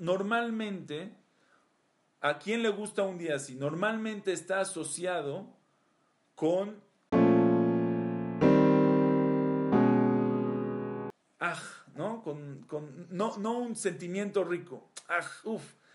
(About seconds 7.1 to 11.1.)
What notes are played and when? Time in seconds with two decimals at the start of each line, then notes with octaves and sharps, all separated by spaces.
7.12 A#2 F3 A3 C#4
8.41 D#3 G3 C4
9.72 B2 G#3 C#4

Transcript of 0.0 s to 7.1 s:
Normalmente, ¿a quién le gusta un día así? Normalmente está asociado con,